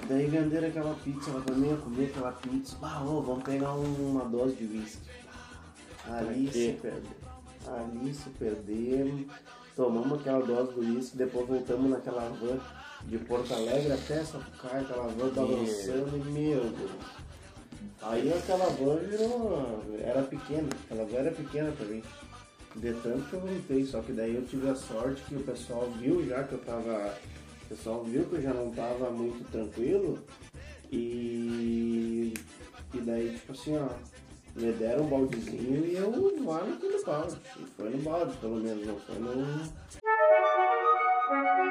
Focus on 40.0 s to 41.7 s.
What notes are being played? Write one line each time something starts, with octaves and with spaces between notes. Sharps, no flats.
A4
D#5
F#4
D6
F#4
A#4
D#6
F#5
D#6
C#4
F#5
F#4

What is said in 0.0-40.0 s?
Daí venderam aquela pizza pra mim, eu comi aquela pizza. Ah, ô, vamos pegar um- uma dose de whisky. Ali se perdeu. Ali se perdemos. Tomamos aquela dose do whisky, depois voltamos naquela van de Porto Alegre até Sapucaia, aquela van balançando e meu Deus. Aí aquela van virou. Era pequena, aquela van era pequena pra mim. De tanto que eu vomitei, só que daí eu tive a sorte que o pessoal viu já que eu tava. O pessoal viu que eu já não tava muito tranquilo e. E daí, tipo assim, ó, me deram um baldezinho e eu vá naquele balde. E foi no balde, pelo menos, não foi no.